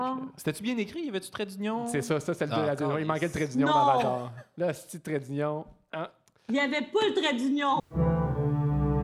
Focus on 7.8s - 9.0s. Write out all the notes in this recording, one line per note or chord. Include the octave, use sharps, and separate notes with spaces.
D2 C3 E3
D3
C2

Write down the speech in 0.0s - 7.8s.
Ah. C'était-tu bien écrit? Y avait-tu trait d'union? C'est ça, ça, c'est le Ah, de la encore, Il manquait le trait d'union Non. dans Val d'Or. Là, c'est trait d'union. Hein? Il n'y avait pas le trait d'union.